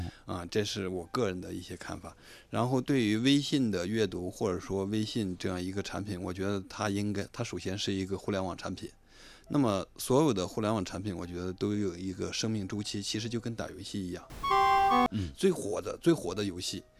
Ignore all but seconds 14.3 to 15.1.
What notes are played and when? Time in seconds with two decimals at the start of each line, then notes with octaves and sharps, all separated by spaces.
14.44 C#6
14.50 G4 C6
14.90 B3 C#6